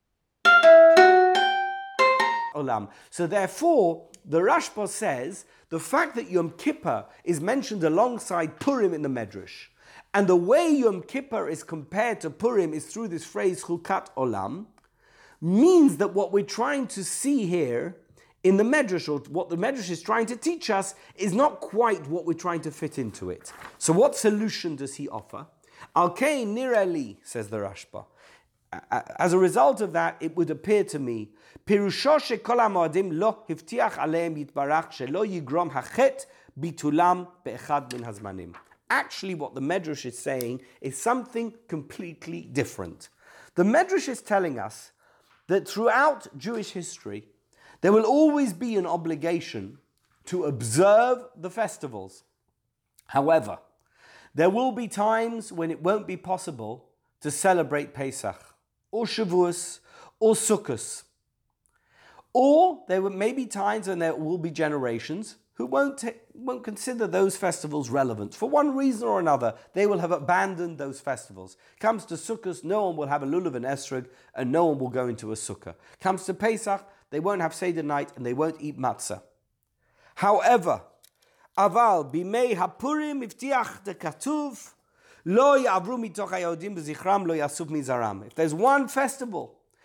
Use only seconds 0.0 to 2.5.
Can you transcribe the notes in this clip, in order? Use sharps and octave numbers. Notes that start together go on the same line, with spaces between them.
F5
E4
F#4
G5
C5
A#5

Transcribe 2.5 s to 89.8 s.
Olam. So therefore, the Rashba says the fact that Yom Kippur is mentioned alongside Purim in the Medrash, and the way Yom Kippur is compared to Purim is through this phrase Chukat Olam, means that what we're trying to see here in the Medrash, or what the Medrash is trying to teach us, is not quite what we're trying to fit into it. So, what solution does he offer? Al nirali, says the Rashba. As a result of that, it would appear to me. Actually, what the Medrash is saying is something completely different. The Medrash is telling us that throughout Jewish history, there will always be an obligation to observe the festivals. However, there will be times when it won't be possible to celebrate Pesach or Shavuos or Sukkot. Or there may be times when there will be generations who won't, won't consider those festivals relevant. For one reason or another, they will have abandoned those festivals. Comes to Sukkot, no one will have a lulav and esrog, and no one will go into a sukkah. Comes to Pesach, they won't have Seder night, and they won't eat matzah. However, aval bimei hapurim iftiach de katuv If there's one festival